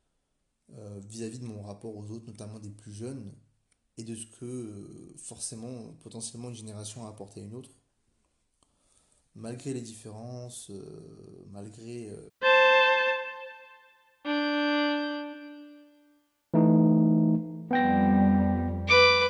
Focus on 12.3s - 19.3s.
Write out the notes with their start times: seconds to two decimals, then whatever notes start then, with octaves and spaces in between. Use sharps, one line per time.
12.43 C5 A5
14.25 D4 G6
16.54 E3 A3 D#4
17.71 F2 G3 B3 G5 A#6
18.88 B4 D6